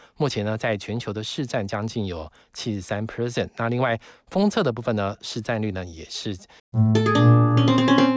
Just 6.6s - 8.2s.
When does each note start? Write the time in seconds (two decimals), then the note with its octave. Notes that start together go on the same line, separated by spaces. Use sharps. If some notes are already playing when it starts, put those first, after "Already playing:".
6.74 A2
6.95 A4
7.06 G#4
7.15 A#2 D4
7.57 C#4
7.68 C4
7.78 C4
7.88 C#4
7.98 C4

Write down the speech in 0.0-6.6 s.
目前呢在全球的市占将近有七十三 percent。那另外封测的部分呢，市占率呢也是